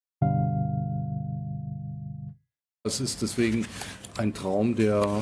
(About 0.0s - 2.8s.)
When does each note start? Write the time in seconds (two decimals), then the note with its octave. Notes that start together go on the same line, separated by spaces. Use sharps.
0.21 C2 G2 B2 D3 G3 F5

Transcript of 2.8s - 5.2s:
es ist deswegen ein Traum, der,